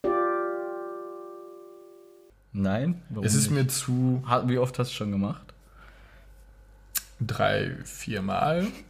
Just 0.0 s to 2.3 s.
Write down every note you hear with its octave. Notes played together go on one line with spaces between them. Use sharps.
F4 G4 D5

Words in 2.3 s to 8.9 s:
Nein? Warum es ist nicht? mir zu Wie oft hast du schon gemacht? drei, vier Mal.